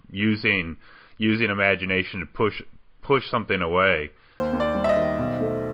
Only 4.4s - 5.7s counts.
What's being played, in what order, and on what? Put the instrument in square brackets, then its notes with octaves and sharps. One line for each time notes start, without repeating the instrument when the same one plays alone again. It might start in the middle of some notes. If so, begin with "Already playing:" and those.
Already playing: [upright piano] D#2 [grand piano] C5
[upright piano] D#2
[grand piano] D5
[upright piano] G3
[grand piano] E5
D#5
[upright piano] D#3
B1
A3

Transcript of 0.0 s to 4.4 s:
using using imagination to push push something away.